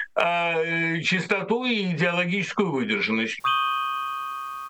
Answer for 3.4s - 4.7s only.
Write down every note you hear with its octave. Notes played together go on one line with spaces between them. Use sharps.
C#6 D#6 G6 D#7 F#7 G7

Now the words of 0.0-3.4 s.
э, чистоту и идеологическую выдержанность.